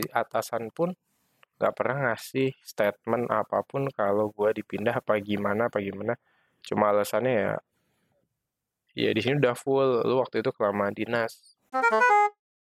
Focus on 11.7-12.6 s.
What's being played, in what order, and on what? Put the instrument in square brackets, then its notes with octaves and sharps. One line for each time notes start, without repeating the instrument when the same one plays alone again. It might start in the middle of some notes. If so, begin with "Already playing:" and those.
[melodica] C4
A#4
A3
B4
G#4